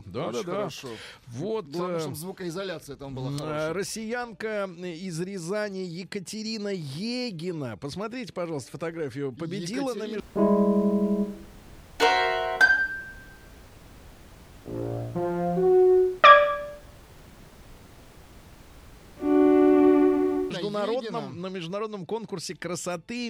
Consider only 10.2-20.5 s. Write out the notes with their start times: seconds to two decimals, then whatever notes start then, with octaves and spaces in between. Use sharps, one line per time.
10.36 G3 G#3 E4
12.00 F#4 A#4 C5 E5
12.61 G6
14.66 A#1
15.15 F3
15.57 F#4
16.24 D5 D6 G#6
19.20 D4 F#4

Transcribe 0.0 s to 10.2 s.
Да, Очень да, да. хорошо. Вот. Главное, э, чтобы звукоизоляция там была хорошая. Россиянка из Рязани Екатерина Егина. Посмотрите, пожалуйста, фотографию. Победила на Екатерина